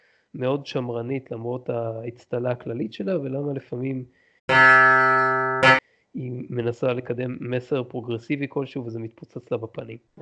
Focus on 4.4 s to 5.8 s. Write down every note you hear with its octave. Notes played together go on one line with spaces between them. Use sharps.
C3
C3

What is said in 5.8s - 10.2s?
היא מנסה לקדם מסר פרוגרסיבי כלשהו וזה מתפוצץ לה בפנים. Okay.